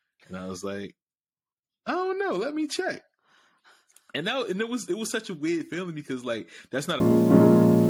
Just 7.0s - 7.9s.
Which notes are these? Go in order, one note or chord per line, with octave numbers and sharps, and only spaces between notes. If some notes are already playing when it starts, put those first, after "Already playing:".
Already playing: A#2 F3 G#3 C#4 F4
A#2 F3 G#3 C#4 F4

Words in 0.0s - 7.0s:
And I was like, I don't know. Let me check. And now, and it was it was such a weird feeling because like that's not